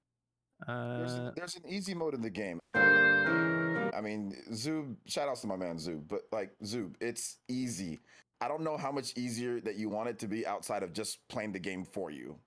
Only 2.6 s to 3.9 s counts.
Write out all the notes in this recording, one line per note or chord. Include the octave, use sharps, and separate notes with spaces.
G2 D3 G3 A#3 C5
C#3 E3 G#3 C#4 A#4
B2 G3 A#3